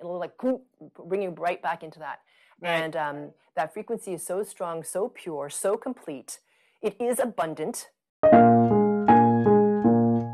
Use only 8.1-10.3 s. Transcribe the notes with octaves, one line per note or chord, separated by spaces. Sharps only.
D#5
A#2 F5
G#3
A#2 G#5
G#3
A#2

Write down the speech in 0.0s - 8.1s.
It'll like bring you right back into that. Right. And um, that frequency is so strong, so pure, so complete. It is abundant,